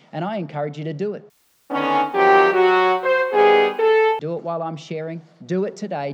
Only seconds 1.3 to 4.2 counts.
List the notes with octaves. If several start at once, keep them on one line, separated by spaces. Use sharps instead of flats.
D3 D#3 B3 C#4
D#3 F3 F#3 C4 G4
F#3 F#4
C5
D#3 G3 B3 G#4
A4